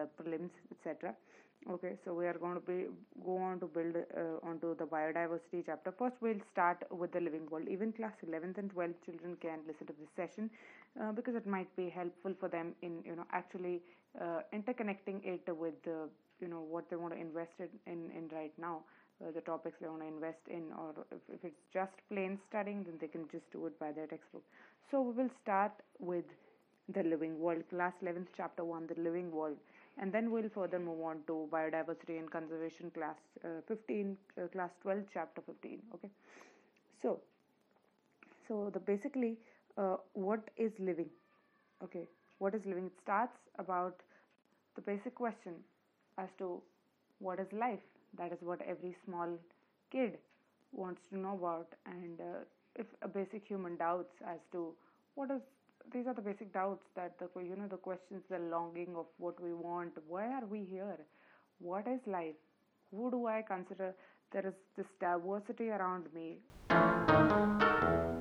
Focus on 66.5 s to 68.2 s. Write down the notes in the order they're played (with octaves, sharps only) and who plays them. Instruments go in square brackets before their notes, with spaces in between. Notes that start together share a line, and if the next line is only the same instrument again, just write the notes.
[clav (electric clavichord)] E3 F3 A3 C#4 F4
A2 D#3 D#4
G#3
D#4 F#4 A4 A#4
E2